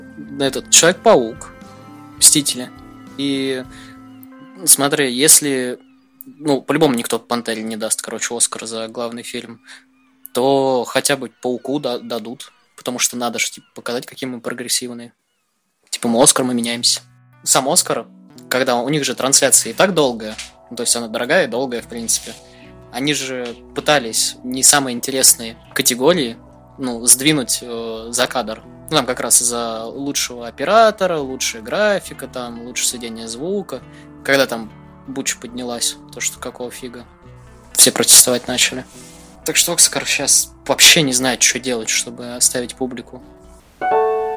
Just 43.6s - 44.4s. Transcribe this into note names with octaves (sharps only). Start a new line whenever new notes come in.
F#5
A3 A5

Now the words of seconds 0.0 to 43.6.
Этот Человек-паук. Мстители. И смотри, если... Ну, по-любому никто Пантере не даст, короче, Оскар за главный фильм, то хотя бы Пауку да- дадут. Потому что надо же, типа, показать, какие мы прогрессивные. Типа, мы Оскар, мы меняемся. Сам Оскар, когда у них же трансляция и так долгая, ну, то есть она дорогая долгая, в принципе, они же пытались не самые интересные категории, ну, сдвинуть э, за кадр. Ну, там как раз за лучшего оператора, лучшая графика, там, лучшее сведение звука. Когда там буча поднялась, то что какого фига. Все протестовать начали. Так что Оскар сейчас вообще не знает, что делать, чтобы оставить публику.